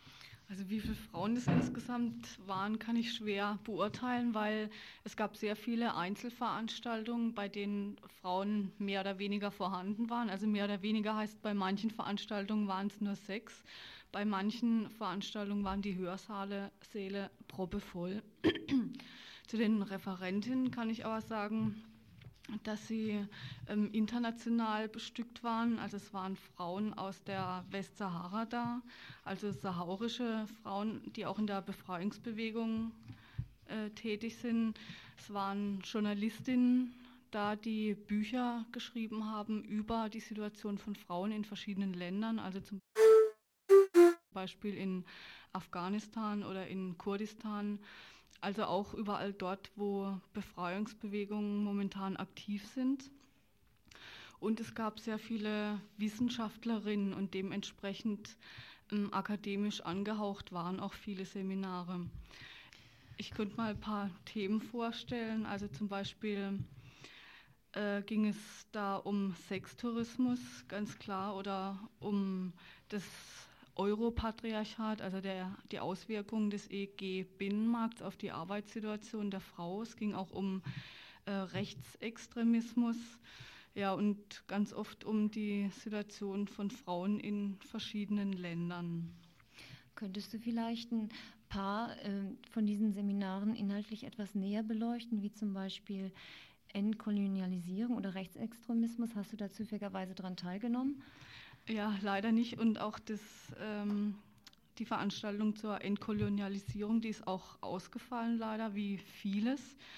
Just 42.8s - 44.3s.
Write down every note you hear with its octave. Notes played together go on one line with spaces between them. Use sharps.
A4
G4
F4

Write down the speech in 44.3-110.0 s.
Beispiel in Afghanistan oder in Kurdistan. Also auch überall dort, wo Befreiungsbewegungen momentan aktiv sind. Und es gab sehr viele Wissenschaftlerinnen und dementsprechend ähm, akademisch angehaucht waren auch viele Seminare. Ich könnte mal ein paar Themen vorstellen. Also zum Beispiel äh, ging es da um Sextourismus, ganz klar, oder um das Europatriarchat, also der, die Auswirkungen des EG-Binnenmarkts auf die Arbeitssituation der Frau. Es ging auch um äh, Rechtsextremismus. Ja, und ganz oft um die Situation von Frauen in verschiedenen Ländern. Könntest du vielleicht ein paar äh, von diesen Seminaren inhaltlich etwas näher beleuchten, wie zum Beispiel Entkolonialisierung oder Rechtsextremismus? Hast du da zufälligerweise daran teilgenommen? Ja, leider nicht. Und auch das, ähm, die Veranstaltung zur Entkolonialisierung, die ist auch ausgefallen, leider, wie vieles.